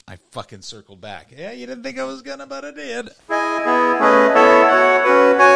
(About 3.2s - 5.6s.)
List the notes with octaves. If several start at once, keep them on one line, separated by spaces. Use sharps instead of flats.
E4 G#4 D#5 G#5
B3 E4 G#4
A3 C#4 G#4 B4 D#5
B3 E4 A4 C#5 E5
F#4 C#5 F#5
C#4 F#4 B4
F#4 C#5 G#5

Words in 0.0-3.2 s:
I fucking circled back. Yeah, you didn't think I was gonna, but I did.